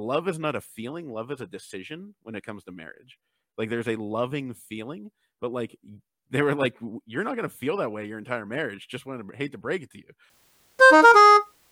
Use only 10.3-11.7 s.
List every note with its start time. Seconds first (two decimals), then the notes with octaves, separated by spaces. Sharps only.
10.80 C5
10.92 D#4
11.03 A#4
11.15 G#4